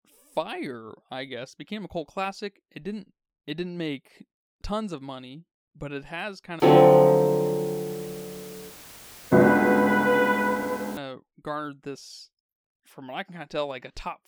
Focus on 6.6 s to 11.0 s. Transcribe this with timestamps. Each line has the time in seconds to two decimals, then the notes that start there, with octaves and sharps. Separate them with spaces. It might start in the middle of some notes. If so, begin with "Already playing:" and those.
6.62 D3 F3 F#3 C4
9.32 G1 C#2 F#4 B4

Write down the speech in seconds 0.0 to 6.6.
fire. I guess became a cult classic. It didn't it didn't make tons of money, but it has kind